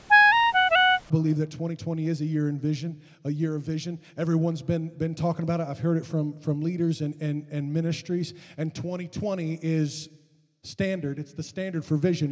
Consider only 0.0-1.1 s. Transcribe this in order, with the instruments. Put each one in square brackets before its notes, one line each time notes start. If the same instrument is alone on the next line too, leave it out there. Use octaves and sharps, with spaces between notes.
[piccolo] G#5
A#5
F#5
E5
F#5